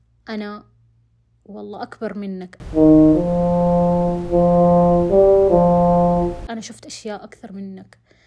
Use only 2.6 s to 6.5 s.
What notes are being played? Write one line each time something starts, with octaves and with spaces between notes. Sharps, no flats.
D#3
F3
F3
G3
F3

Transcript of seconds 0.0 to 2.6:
أنا والله أكبر منك.